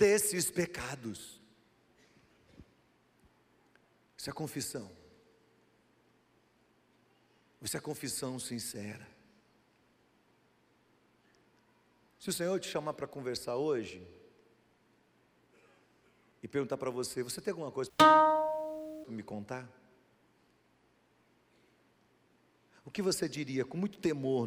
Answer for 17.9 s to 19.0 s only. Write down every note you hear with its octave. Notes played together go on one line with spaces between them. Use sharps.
D#4